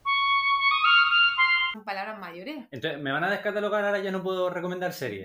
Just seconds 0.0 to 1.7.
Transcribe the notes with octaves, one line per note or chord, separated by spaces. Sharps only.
C#6
C#6
D#6
F6
F6
C6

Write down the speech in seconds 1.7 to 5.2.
son palabras mayores. Entonces, ¿me van a descatalogar ahora? Ya no puedo recomendar series.